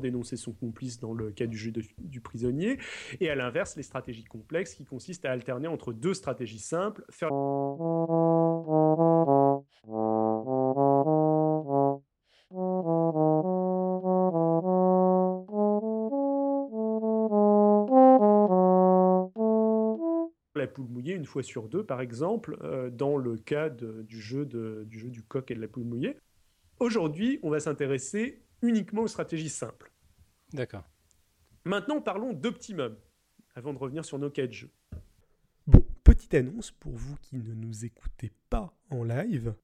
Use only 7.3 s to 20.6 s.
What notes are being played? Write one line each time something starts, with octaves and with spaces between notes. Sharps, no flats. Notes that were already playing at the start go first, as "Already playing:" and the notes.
Already playing: C#3
E3
E3
D#3
E3
C#3
A2
C3
C#3
D#3
C#3
F#3
E3
D#3
F#3
F#3
E3
F#3
G#3
A3
C#4
A3
A3
G#3
C4
G#3
F#3
A3
E4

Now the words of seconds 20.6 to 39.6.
la poule mouillée une fois sur deux par exemple, euh, dans le cas du, jeu du jeu du coq et de la poule mouillée. Aujourd'hui, on va s'intéresser uniquement aux stratégies simples. D'accord. Maintenant, parlons d'Optimum, avant de revenir sur nos cas de jeu. Bon, petite annonce pour vous qui ne nous écoutez pas en live.